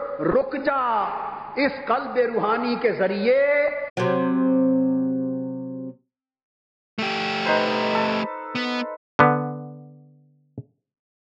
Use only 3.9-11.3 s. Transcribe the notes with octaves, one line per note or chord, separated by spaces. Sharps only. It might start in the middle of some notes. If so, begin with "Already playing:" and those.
C3 F#3
A3 G4
D#4 B4 C5
A4
B3
D3 B3